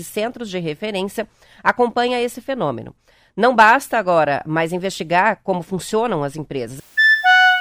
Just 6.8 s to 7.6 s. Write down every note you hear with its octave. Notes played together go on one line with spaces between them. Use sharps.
A6
F#5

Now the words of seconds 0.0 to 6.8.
e centros de referência acompanha esse fenômeno. Não basta agora mais investigar como funcionam as empresas,